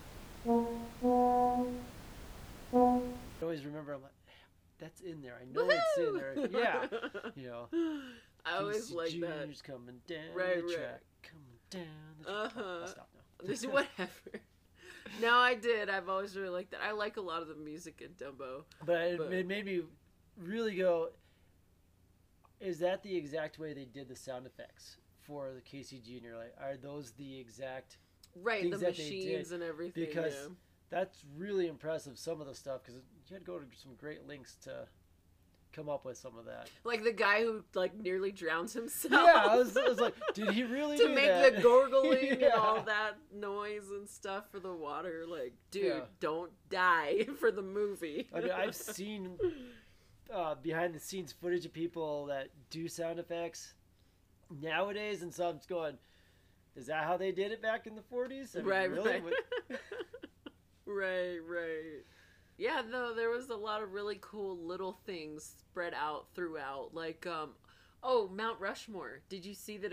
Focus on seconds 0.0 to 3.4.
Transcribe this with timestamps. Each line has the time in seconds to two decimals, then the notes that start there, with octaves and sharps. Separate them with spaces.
0.46 A#3
1.03 B3
2.73 B3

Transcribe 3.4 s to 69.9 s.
always remember. I'm like, that's in there. I know it's in there. Yeah, you know. I always like Jr.'s coming down Right, the right. track, coming down the track. Uh-huh. Stop now. that. This whatever. no, I did. I've always really liked that. I like a lot of the music in Dumbo. But it, But- it made me really go. Is that the exact way they did the sound effects for the Casey Jr.? Like, are those the exact? Right, the machines and everything. because yeah. That's really impressive. Some of the stuff because you had to go to some great links to come up with some of that. like the guy who like nearly drowns himself. Yeah, I was, I was like, did he really to make that? the gurgling and all that noise and stuff for the water. Like, dude, Yeah. don't die for the movie. I mean, I've seen uh, behind the scenes footage of people that do sound effects nowadays, and so I'm just going, is that how they did it back in the 40s? I mean, right, really? right. Right, right. Yeah, though there was a lot of really cool little things spread out throughout. Like, um, oh, Mount Rushmore. Did you see that